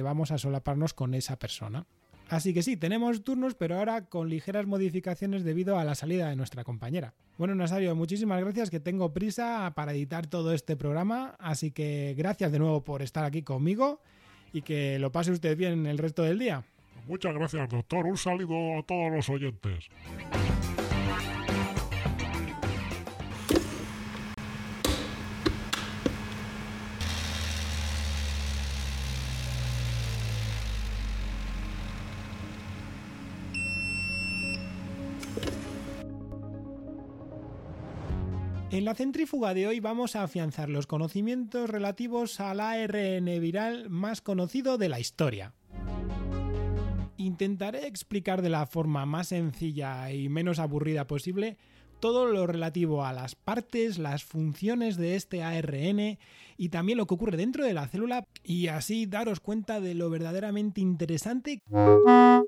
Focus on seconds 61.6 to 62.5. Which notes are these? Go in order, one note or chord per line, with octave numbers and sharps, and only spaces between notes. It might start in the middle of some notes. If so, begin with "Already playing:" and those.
G#2
G#4
B3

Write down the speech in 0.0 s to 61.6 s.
vamos a solaparnos con esa persona. Así que sí, tenemos turnos, pero ahora con ligeras modificaciones debido a la salida de nuestra compañera. Bueno, Nasario, muchísimas gracias, que tengo prisa para editar todo este programa, así que gracias de nuevo por estar aquí conmigo y que lo pase usted bien el resto del día. Muchas gracias, doctor. Un saludo a todos los oyentes. En la centrífuga de hoy vamos a afianzar los conocimientos relativos al ARN viral más conocido de la historia. Intentaré explicar de la forma más sencilla y menos aburrida posible todo lo relativo a las partes, las funciones de este ARN y también lo que ocurre dentro de la célula y así daros cuenta de lo verdaderamente interesante